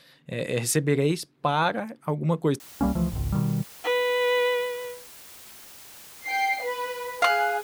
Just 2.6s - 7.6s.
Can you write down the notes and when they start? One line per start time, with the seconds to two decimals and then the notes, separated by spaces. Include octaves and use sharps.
2.81 C2 G3 A#3 C#4
2.95 C#2 E3 F3 A3
3.12 G#1 C#2
3.32 B2 D#3 G3
3.84 B4
6.25 G5 C7
6.64 B4
7.22 G#4 F5 F#6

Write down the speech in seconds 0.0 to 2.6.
é, é, recebereis para alguma coisa.